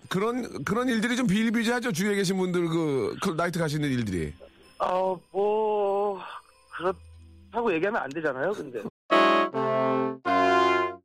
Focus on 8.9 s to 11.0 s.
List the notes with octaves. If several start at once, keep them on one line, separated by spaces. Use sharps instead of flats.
F#3 G#3 D4 E4 C#5 D#5
C3 A3
F#2 F4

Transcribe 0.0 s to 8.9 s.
그런, 그런 일들이 좀 비일비재하죠. 주위에 계신 분들 그, 그 나이트 가시는 일들이. 어, 뭐, 그렇 다고 얘기하면 안 되잖아요, 근데.